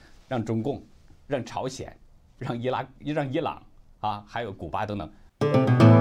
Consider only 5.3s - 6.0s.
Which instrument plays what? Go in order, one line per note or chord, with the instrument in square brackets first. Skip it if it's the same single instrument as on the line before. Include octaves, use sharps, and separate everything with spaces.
[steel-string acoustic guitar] D3
C3
B2
[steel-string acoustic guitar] A2 [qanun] E3 B3 E4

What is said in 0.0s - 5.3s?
让中共、让朝鲜、让伊拉、让伊朗啊，还有古巴等等，